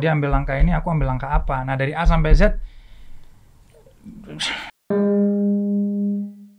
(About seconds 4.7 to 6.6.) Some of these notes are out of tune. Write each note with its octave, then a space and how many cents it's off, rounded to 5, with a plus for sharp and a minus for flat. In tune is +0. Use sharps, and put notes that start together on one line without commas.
G#3 -40